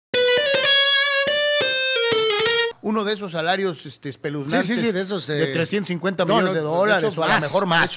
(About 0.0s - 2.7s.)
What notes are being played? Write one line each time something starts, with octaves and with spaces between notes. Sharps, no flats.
B4
D5
C#5
C5
C#5
D5
C5
A#4
A4
G#4
A4
A#4